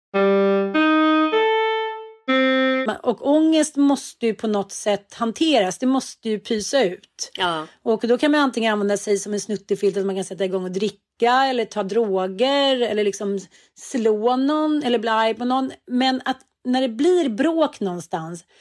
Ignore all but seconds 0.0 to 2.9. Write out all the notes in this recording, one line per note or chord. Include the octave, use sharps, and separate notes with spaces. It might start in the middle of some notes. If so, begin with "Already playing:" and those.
G3
D#4
A4
C4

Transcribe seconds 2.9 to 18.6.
och ångest måste ju på något sätt hanteras. Det måste ju pysa ut. Ja. Och då kan man antingen använda sig som en snuttefilt. Att man kan sätta igång och dricka eller ta droger eller liksom slå någon eller bli arg på någon. Men att när det blir bråk någonstans,